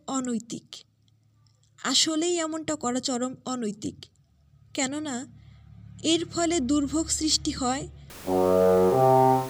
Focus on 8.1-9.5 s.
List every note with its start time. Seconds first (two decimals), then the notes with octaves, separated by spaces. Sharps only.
8.27 F#2
8.91 C3